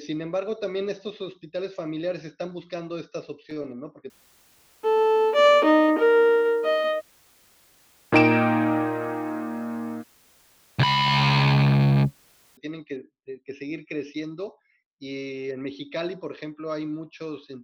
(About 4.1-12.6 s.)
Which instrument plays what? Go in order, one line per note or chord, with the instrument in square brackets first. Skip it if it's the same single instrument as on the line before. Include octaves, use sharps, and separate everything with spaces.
[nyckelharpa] A4
D5
D#4
A#4
D#5
[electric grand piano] A#2 A#3 D#4 G5 D7 E7
[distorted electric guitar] C#2 B5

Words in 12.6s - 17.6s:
tienen que, seguir creciendo. Y en Mexicali, por ejemplo, hay muchos, en